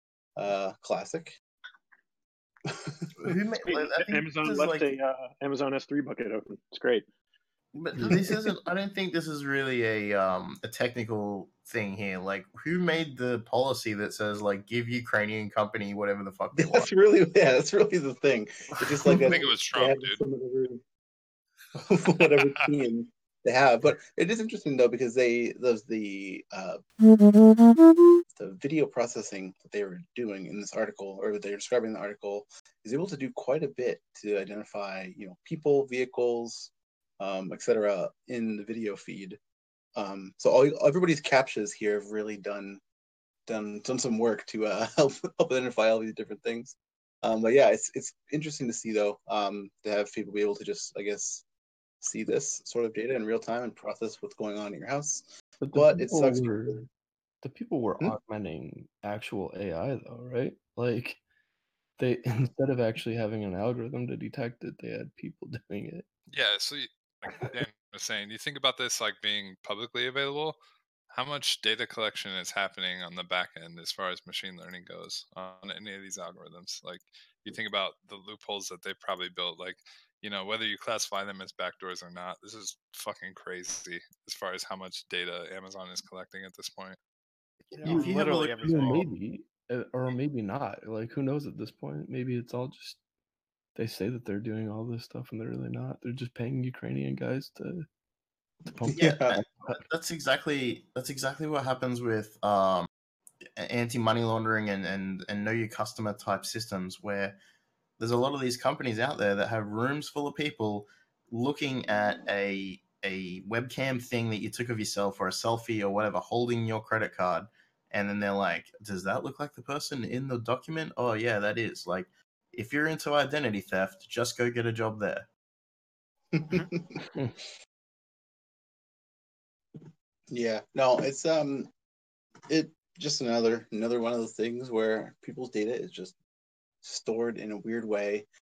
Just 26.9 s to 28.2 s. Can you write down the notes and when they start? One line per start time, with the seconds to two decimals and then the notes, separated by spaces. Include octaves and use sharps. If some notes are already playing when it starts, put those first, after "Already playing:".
27.00 A3
27.19 G#3
27.33 G#3
27.38 A3
27.57 A#3
27.77 E4
27.97 F4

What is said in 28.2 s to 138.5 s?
the video processing that they were doing in this article or they're describing the article is able to do quite a bit to identify you know people, vehicles, um, etc. in the video feed. Um, so all everybody's captures here have really done done done some work to uh, help help identify all these different things. Um, but yeah, it's it's interesting to see though um, to have people be able to just I guess see this sort of data in real time and process what's going on in your house. the But it sucks Were, the people were Hmm? augmenting actual AI though, right? Like they instead of actually having an algorithm to detect it, they had people doing it. Yeah, so you, like Dan was saying, you think about this like being publicly available. How much data collection is happening on the back end as far as machine learning goes on any of these algorithms? Like, you think about the loopholes that they've probably built, like, you know, whether you classify them as backdoors or not, this is fucking crazy as far as how much data Amazon is collecting at this point. You know, you have a literally look- maybe, uh, or maybe not. Like, who knows at this point? Maybe it's all just they say that they're doing all this stuff and they're really not. They're just paying Ukrainian guys to to pump. Yeah, that's exactly that's exactly what happens with um, anti money laundering and, and and know your customer type systems, where there's a lot of these companies out there that have rooms full of people looking at a a webcam thing that you took of yourself or a selfie or whatever, holding your credit card, and then they're like, "Does that look like the person in the document?" Oh yeah, that is. Like, if you're into identity theft, just go get a job there. yeah. No, it's um, it just another another one of those things where people's data is just stored in a weird way,